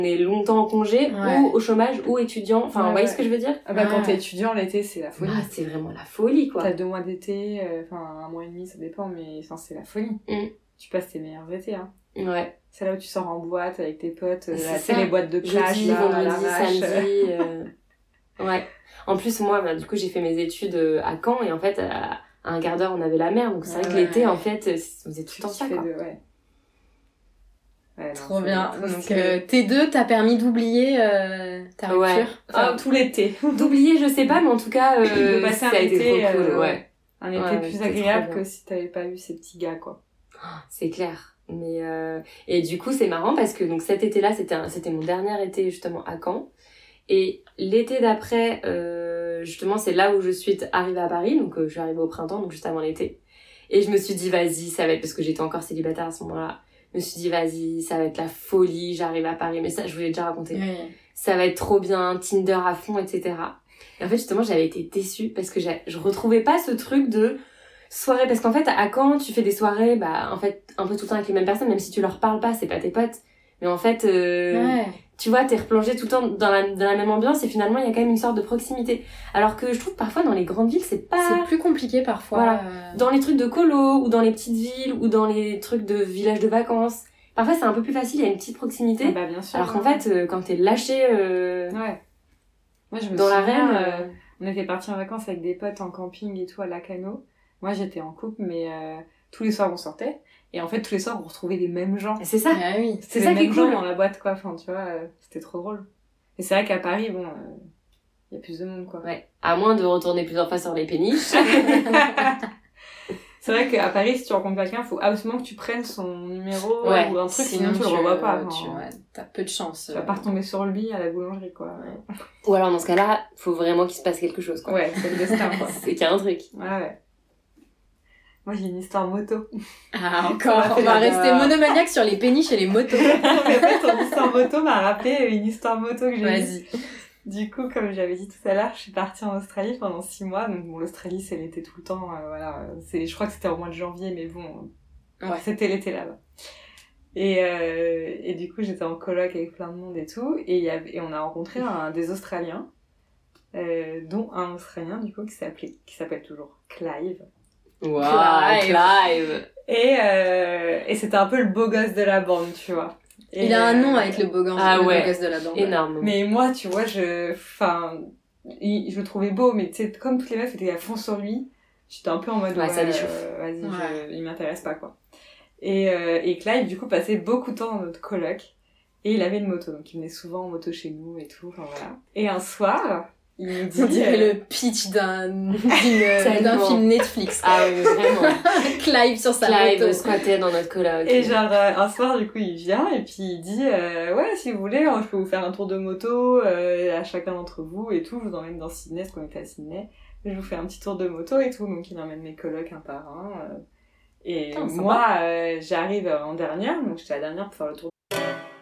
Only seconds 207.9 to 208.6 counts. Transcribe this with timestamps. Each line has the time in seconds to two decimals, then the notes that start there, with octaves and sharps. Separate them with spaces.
208.11 G3
208.14 E3
208.16 C#4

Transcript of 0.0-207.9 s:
est longtemps en congé, Ouais. ou au chômage, ou étudiant, enfin, Ouais, vous voyez ouais. ce que je veux dire? Ah bah, quand t'es étudiant, l'été, c'est la folie. Ah, c'est vraiment la folie, quoi. T'as deux mois d'été, euh, enfin un mois et demi, ça dépend, mais enfin, c'est la folie. Mm. Tu passes tes meilleurs étés. Hein. Ouais. C'est là où tu sors en boîte avec tes potes, euh, C'est les boîtes de plage, Jeudi, là, vendredi, samedi. euh, Ouais. En plus, moi, bah, du coup, j'ai fait mes études euh, à Caen, et en fait, à à un quart d'heure, on avait la mer, donc c'est vrai que Ouais. l'été, en fait, on faisait tout le temps ça, kiffais quoi. de- ouais. Ouais, non, Trop bien. trop Donc euh, T2 t'as permis d'oublier euh, ta Ouais. rupture? Ah, tout l'été. D'oublier, je sais pas, mais en tout cas, euh, De passer ça un a été cool, euh, ouais. Un été Ouais, plus agréable que si t'avais pas eu ces petits gars, quoi. C'est clair. Mais euh, et du coup c'est marrant parce que donc cet été-là c'était un- c'était mon dernier été justement à Caen. Et l'été d'après euh, justement c'est là où je suis arrivée à Paris. Donc euh, je suis arrivée au printemps donc juste avant l'été. Et je me suis dit vas-y ça va être parce que j'étais encore célibataire à ce moment-là. Je me suis dit vas-y ça va être la folie j'arrive à Paris. Mais ça je vous l'ai déjà raconté. Oui. ça va être trop bien, Tinder à fond, etc. Et en fait, justement, j'avais été déçue parce que j'ai- je retrouvais pas ce truc de soirée. Parce qu'en fait, à Caen, tu fais des soirées, bah, en fait, un peu tout le temps avec les mêmes personnes, même si tu leur parles pas, c'est pas tes potes. Mais en fait, euh, Ouais. tu vois, t'es replongé tout le temps dans la, dans la même ambiance et finalement, il y a quand même une sorte de proximité. Alors que je trouve parfois dans les grandes villes, c'est pas... C'est plus compliqué parfois. Voilà. euh, Dans les trucs de colo ou dans les petites villes ou dans les trucs de villages de vacances, parfois c'est un peu plus facile, il y a une petite proximité. Ah bah, bien sûr. Alors qu'en fait, euh, quand t'es lâché euh, Ouais. Moi, je me dans l'arène, on était partis en vacances avec des potes en camping et tout à Lacano. Moi, j'étais en couple, mais euh, tous les soirs, on sortait. Et en fait, tous les soirs, on retrouvait les mêmes gens. c'est ça. Ah oui. C'était ça les qui est cool. dans la boîte, quoi. Enfin, tu vois, euh, c'était trop drôle. Et c'est vrai qu'à Paris, bon, il y a plus de monde, quoi. Ouais. À moins de retourner plusieurs fois sur les péniches. c'est vrai qu'à Paris, si tu rencontres quelqu'un, faut absolument que tu prennes son numéro Ouais, ou un truc, sinon, tu le revois pas. tu- ouais, T'as peu de chance. Tu vas pas retomber sur lui à la boulangerie, quoi. Ou alors dans ce cas-là, faut vraiment qu'il se passe quelque chose, quoi. Ouais, c'est le destin, quoi. C'est qu'il y a un truc. Ouais, ouais. Moi, j'ai une histoire moto. Ah, encore. On va rester monomaniaque sur les péniches et les motos. Non, mais en fait, ton histoire moto m'a rappelé une histoire moto que j'ai. Vas-y. Du coup, comme j'avais dit tout à l'heure, je suis partie en Australie pendant six mois. Donc, bon, l'Australie, c'est l'été tout le temps. euh, voilà. C'est, je crois que c'était au mois de janvier, mais bon, Ouais. c'était l'été là-bas. Et, euh, et du coup, j'étais en coloc avec plein de monde et tout. Et, il y avait, et on a rencontré un, des Australiens, euh, dont un Australien, du coup, qui s'appelait, qui s'appelle toujours Clive. Wow, Clive. Clive. Et, euh, et c'était un peu le beau gosse de la bande, tu vois. Et, Il a un nom euh, avec le beau gosse, Ah le beau ouais. gosse de la bande. Énorme. Mais moi, tu vois, je, enfin, je le trouvais beau, mais tu sais, comme toutes les meufs étaient à fond sur lui, j'étais un peu en mode, Ouais, ça déchauffe. euh, vas-y, Ouais. il m'intéresse pas, quoi. Et, euh, et Clive, du coup, passait beaucoup de temps dans notre coloc. Et il avait une moto, donc il venait souvent en moto chez nous et tout, enfin voilà. Et un soir, il nous dit... On dirait euh, le pitch d'un d'une- d'un film Netflix. Ah oui, vraiment. Clive sur sa Clive moto. squattait dans notre coloc. Et genre, euh, un soir, du coup, il vient et puis il dit euh, Ouais, si vous voulez, hein, je peux vous faire un tour de moto euh, à chacun d'entre vous et tout. Je vous emmène dans Sydney, parce qu'on était à Sydney. Je vous fais un petit tour de moto et tout. Donc, il emmène mes colocs un par un. euh. et Putain, moi, euh, j'arrive en dernière, donc j'étais la dernière pour faire le tour